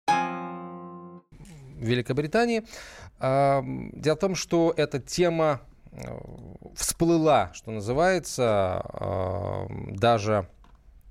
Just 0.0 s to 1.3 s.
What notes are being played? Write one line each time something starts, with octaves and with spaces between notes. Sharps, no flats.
F#2 F3 C4 G#5